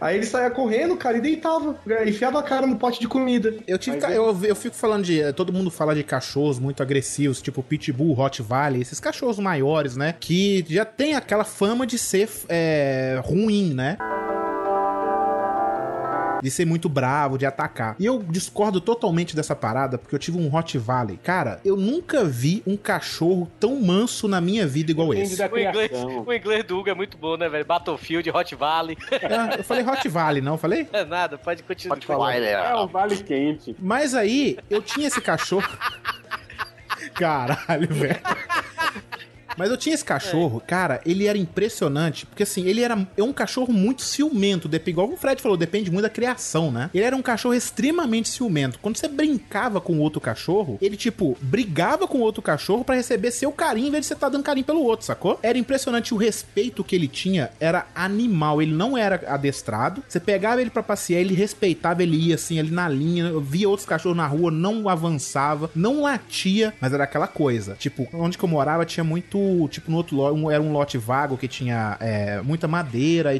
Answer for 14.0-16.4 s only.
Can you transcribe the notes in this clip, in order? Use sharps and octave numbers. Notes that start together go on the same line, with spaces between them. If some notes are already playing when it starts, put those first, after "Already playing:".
Already playing: A2 E4 B4
G3 G4
G3 E4
G3 D4
G3
E4
G3
A2
G3
A2
E3 F4
C3
C3
C4
E3 D4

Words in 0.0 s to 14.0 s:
Aí ele saía correndo, cara, e deitava, enfiava a cara no pote de comida. Eu, tive, ca- eu, eu fico falando de. eh, Todo mundo fala de cachorros muito agressivos, tipo Pitbull, Rottweiler, esses cachorros maiores, né? Que já tem aquela fama de ser é, ruim, né?